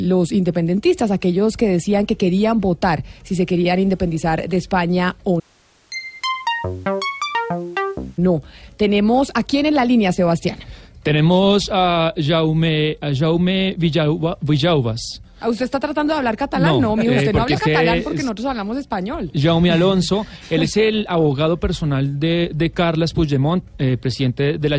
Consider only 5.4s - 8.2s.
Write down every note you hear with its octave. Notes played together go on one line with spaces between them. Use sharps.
C7
C6
A#5
F#2
G3
C#6
D6
A#4
F3
G4
C2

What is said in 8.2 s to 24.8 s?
no. Tenemos a quién en la línea, Sebastián. Tenemos a Jaume, a Jaume Villalba-. ¿A ¿Usted está tratando de hablar catalán? No, No, mijo, eh, usted no habla catalán es- porque nosotros hablamos español. Jaume Alonso, él es el abogado personal de, de Carles Puigdemont, eh, presidente de la